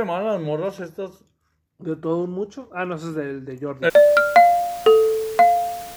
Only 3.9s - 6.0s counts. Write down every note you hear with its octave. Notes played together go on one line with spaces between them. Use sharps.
D5
F6
F5
A4
F5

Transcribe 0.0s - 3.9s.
llaman las morras estas? De todo un mucho. Ah, no, ese es del de Jordan.